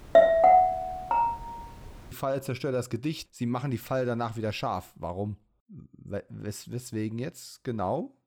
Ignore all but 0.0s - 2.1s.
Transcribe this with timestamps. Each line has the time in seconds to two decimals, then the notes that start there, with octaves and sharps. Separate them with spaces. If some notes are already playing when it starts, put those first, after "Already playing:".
0.15 E5
0.44 F#5
1.11 A#5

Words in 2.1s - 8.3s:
Falle zerstört das Gedicht, sie machen die Falle danach wieder scharf. Warum? We wes weswegen jetzt? Genau.